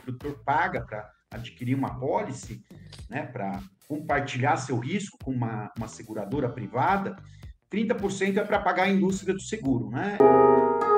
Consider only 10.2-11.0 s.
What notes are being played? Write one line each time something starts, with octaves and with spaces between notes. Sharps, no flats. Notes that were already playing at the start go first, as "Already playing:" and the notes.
Already playing: E2 C3 G#4 A#4
G#4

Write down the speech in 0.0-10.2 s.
o produtor paga para adquirir uma pólice, né, para compartilhar seu risco com uma, uma seguradora privada, 30% é para pagar a indústria do seguro, né?